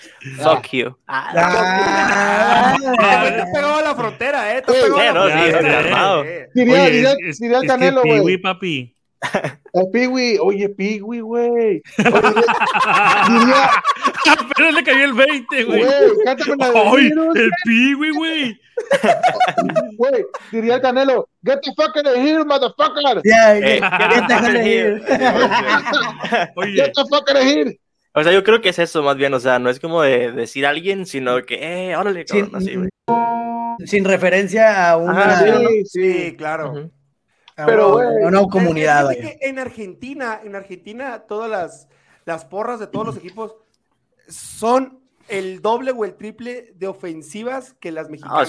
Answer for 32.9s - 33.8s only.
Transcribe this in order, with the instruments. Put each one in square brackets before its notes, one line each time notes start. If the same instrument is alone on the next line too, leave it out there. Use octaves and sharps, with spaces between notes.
[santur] A#3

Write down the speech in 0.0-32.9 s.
Fuck you. Ah, Ah, Estás pegado a la frontera, ¿eh? Estás Sí, pegado a la frontera. Diría, Oye, diría, es, es- diría el Canelo, Piwi, güey. papi. El Piwi, oye, Piwi, güey. Diría, Pero le cayó el 20, güey. cántame la de El piwi, güey. güey. Diría el Canelo, get the fuck out of here, motherfucker. ya, Eh, ya, get ya the te fuck out of ir. here. Oye, Get the fuck out of here. O sea, yo creo que es eso más bien, o sea, no es como de decir a alguien, sino que, eh, órale, cabrón, así, güey.